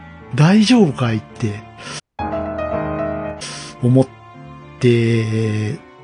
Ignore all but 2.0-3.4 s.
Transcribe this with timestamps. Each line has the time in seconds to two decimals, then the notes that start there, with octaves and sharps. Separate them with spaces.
2.19 E1 D#2 D#3 G#3 G#5
2.32 E5
2.46 E5
2.58 D#5
2.71 E1 D#2 D#3 G#3 E5
2.99 E5
3.25 D#5